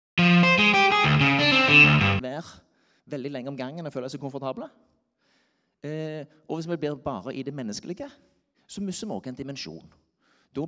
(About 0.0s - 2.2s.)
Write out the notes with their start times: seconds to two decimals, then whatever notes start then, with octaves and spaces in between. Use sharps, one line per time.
0.19 F3
0.43 C5
0.59 G#3
0.74 G4
0.92 G#4
1.04 D2
1.21 C#3
1.39 D4
1.52 C4
1.68 D3
1.84 D2
2.01 G2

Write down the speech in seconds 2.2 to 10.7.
være veldig lenge om gangen og føle seg komfortable. Eh, og hvis vi blir bare i det menneskelige, så mister vi også en dimensjon. Da